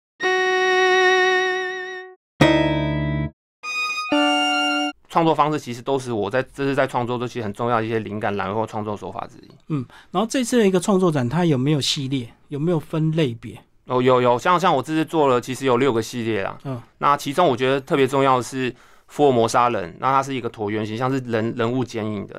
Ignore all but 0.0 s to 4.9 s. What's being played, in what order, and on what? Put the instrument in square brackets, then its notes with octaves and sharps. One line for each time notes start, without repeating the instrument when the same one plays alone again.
[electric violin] F#4 A#6
[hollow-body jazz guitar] D2 D#4 E4
[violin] D#6
[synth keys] D4 [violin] F#5 F6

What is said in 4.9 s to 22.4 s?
创作方式其实都是我在这是在创作中其实很重要的一些灵感来或创作手法之一。嗯，然后这次的一个创作展，它有没有系列？有没有分类别？哦，有有，像像我这次做了，其实有六个系列啦。嗯，那其中我觉得特别重要的是福尔摩沙人，那它是一个椭圆形，像是人人物剪影的。